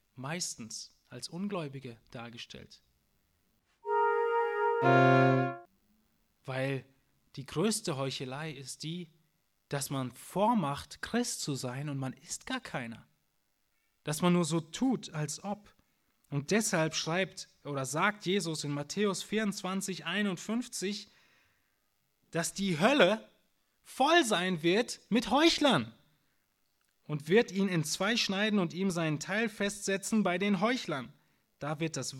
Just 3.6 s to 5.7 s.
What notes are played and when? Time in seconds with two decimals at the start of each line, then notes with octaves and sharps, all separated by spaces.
3.85 G#4 A#4 A#5
4.83 C3 F4 C#5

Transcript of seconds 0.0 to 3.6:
meistens als Ungläubige dargestellt,